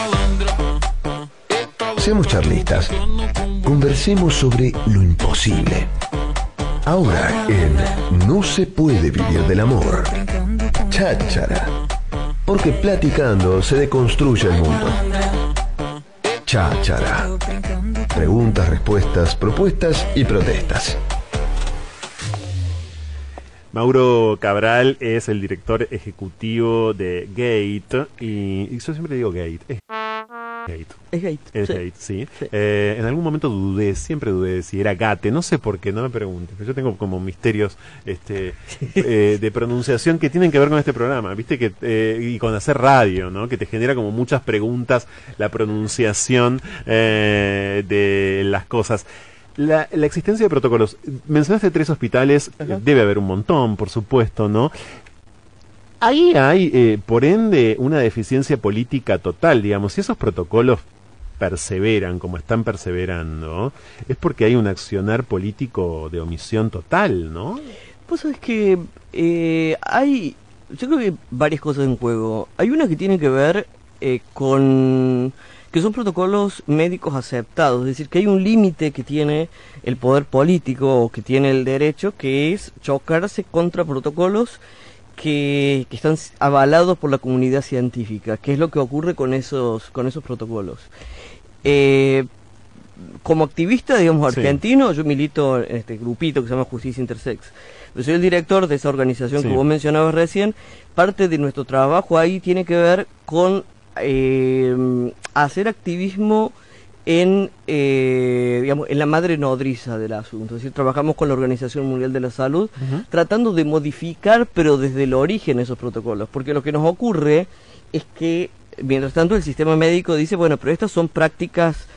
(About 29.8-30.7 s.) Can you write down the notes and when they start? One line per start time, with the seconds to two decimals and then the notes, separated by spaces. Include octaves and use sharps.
29.91 A3
30.31 A#3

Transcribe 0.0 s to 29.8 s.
Seamos charlistas. Conversemos sobre lo imposible. Ahora en No se puede vivir del amor. Cháchara. Porque platicando se deconstruye el mundo. Cháchara. Preguntas, respuestas, propuestas y protestas. Mauro Cabral es el director ejecutivo de Gate y, y yo siempre digo Gate, es